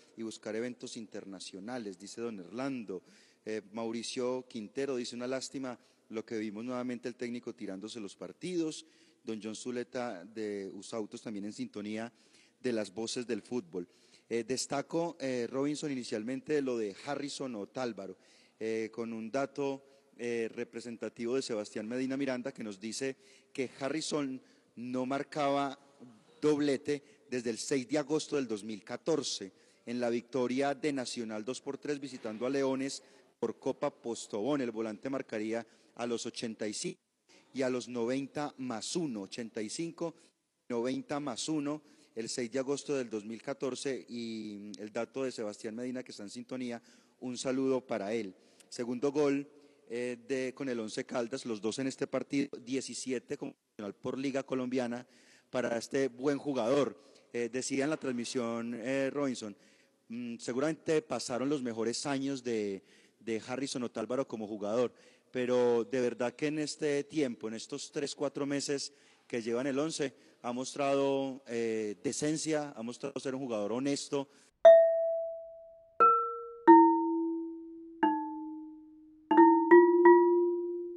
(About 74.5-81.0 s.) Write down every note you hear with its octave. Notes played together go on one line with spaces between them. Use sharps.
E5
A#4
E4
D#4
D#4
E4
F4
F4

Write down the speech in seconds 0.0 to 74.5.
y buscar eventos internacionales, dice don Orlando. Eh, Mauricio Quintero dice una lástima lo que vimos nuevamente el técnico tirándose los partidos, don John Zuleta de Usautos también en sintonía de las voces del fútbol. Eh, destaco, eh, Robinson, inicialmente lo de Harrison o Tálvaro, con un dato representativo de Sebastián Medina Miranda que nos dice que Harrison no marcaba doblete desde el 6 de agosto del 2014 en la victoria de Nacional 2 por 3 visitando a Leones por Copa Postobón. El volante marcaría a los 85 y a los 90 más 1, 85, 90 más 1, el 6 de agosto del 2014 y el dato de Sebastián Medina que está en sintonía, un saludo para él. Segundo gol eh, de, con el 11 Caldas, los dos en este partido, 17 por Liga Colombiana para este buen jugador. Eh, decía en la transmisión eh, Robinson, mm, seguramente pasaron los mejores años de, de Harrison Otálvaro como jugador pero de verdad que en este tiempo, en estos tres, cuatro meses que llevan el once, ha mostrado eh, decencia, ha mostrado ser un jugador honesto,